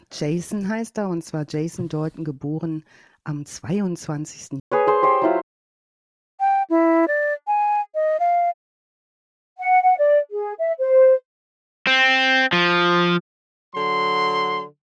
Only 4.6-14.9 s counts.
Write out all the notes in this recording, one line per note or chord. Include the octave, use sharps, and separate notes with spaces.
G#4 B4 C#5
G#4 C5
G4 C5 C#5 G5
F#3 E4 F4
G5
E4
D5
G#5
D#5
F5
F#5
F#5
D5
G#4
E5
C5
C4
F3
D3 F#3 C6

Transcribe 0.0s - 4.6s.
Jason heißt er, und zwar Jason Dalton, geboren am 22.